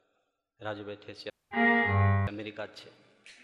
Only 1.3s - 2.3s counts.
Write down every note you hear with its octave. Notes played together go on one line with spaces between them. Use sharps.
A#3 G#4
G2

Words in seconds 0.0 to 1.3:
રાજુભાઈ છે,